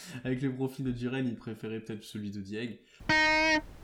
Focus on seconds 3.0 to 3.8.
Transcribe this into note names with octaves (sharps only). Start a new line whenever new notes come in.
D#4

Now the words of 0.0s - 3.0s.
avec le profil de Duren, il préférait peut-être celui de Dieg.